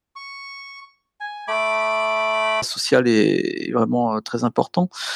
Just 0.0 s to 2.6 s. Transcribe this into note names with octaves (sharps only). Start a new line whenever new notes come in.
C#6
G#5
A3 B5 D6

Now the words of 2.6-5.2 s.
social est, vraiment très important.